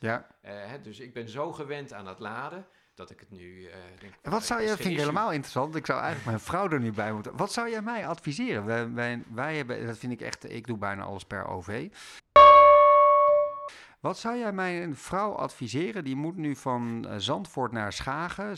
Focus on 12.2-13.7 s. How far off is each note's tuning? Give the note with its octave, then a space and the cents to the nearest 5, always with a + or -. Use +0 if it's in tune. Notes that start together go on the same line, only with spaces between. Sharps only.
D5 +0 C#6 +0